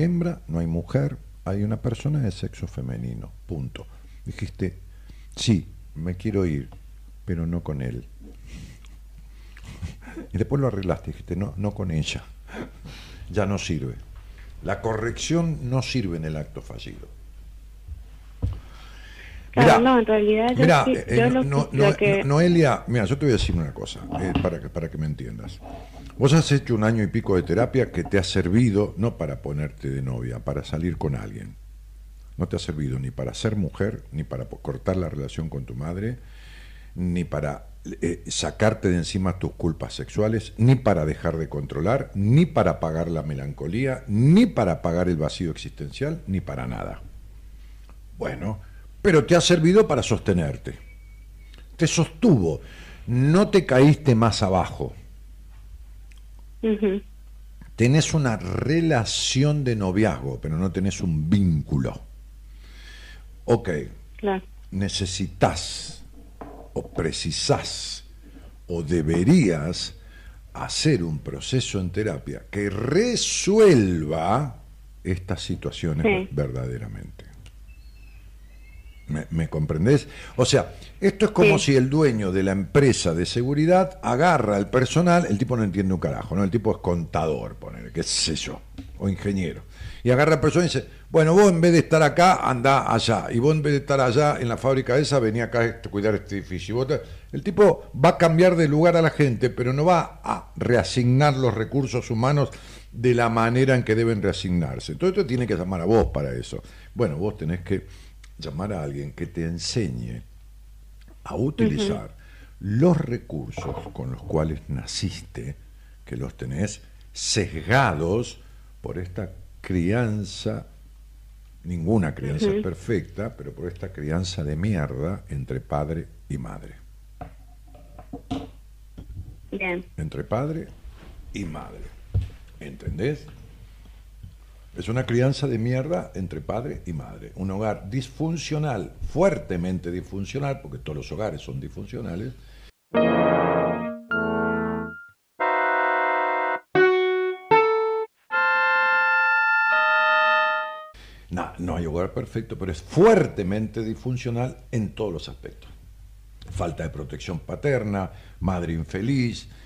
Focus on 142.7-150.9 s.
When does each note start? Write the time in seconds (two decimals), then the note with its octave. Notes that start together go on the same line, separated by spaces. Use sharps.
142.94 F2 C#3 E3 A#3 D#5
144.11 E2 A3 F6
145.40 D#4 F#4 B4 C5 E5 F5
146.75 F#4
147.51 A4
148.33 C5 A5 F6
149.70 D#5